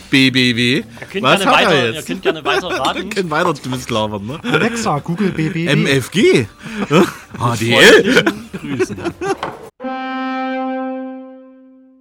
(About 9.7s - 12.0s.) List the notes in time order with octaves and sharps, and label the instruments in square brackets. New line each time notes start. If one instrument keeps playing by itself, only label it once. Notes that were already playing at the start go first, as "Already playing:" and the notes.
[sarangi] C4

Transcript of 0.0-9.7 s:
BBW? Ihr könnt, Was gerne hat er weiter, ihr jetzt? könnt gerne weiter raten. können weiter dummes labern, ne? Alexa, Google BBW. MFG? HDL? Grüßen.